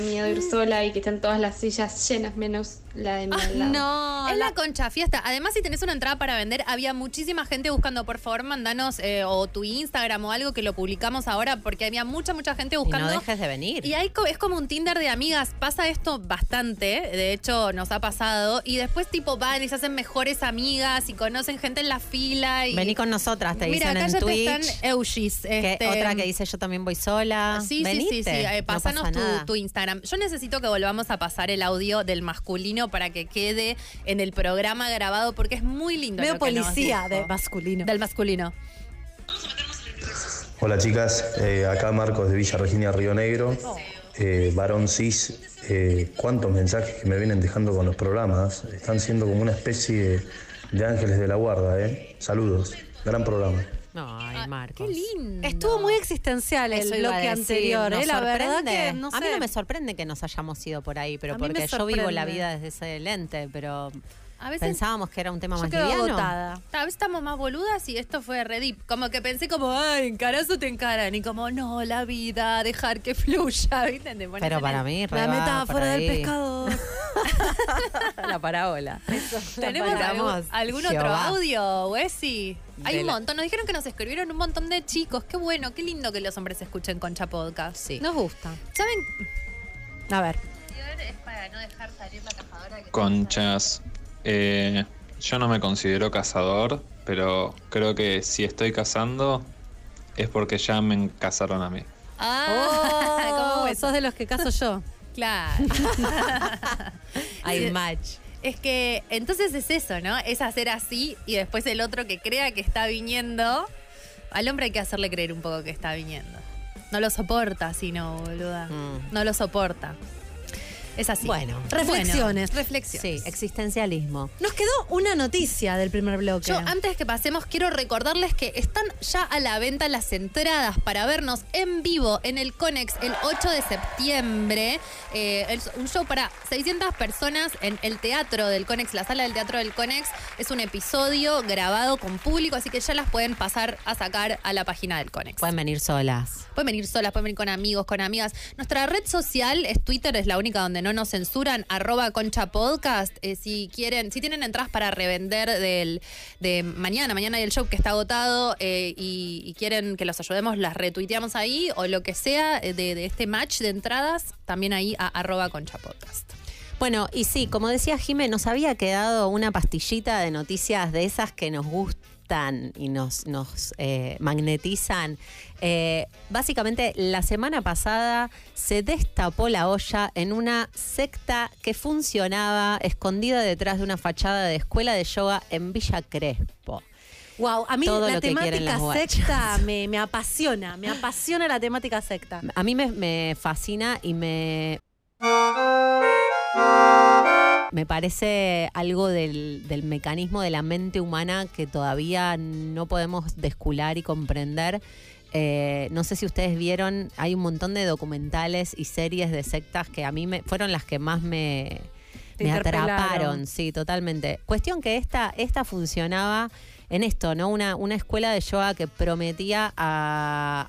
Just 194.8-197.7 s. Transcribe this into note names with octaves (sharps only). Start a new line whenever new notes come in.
A#3 F#5 D6
C4 C5 E6
A#4 C5 C#5
F5 G#5
A#3 C4 G4 F5
D4 F4 C#5 E5 G5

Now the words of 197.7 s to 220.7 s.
me parece algo del, del mecanismo de la mente humana que todavía no podemos descular y comprender. Eh, no sé si ustedes vieron, hay un montón de documentales y series de sectas que a mí me, fueron las que más me, me atraparon, sí, totalmente. Cuestión que esta, esta funcionaba en esto, ¿no? Una, una escuela de yoga que prometía a,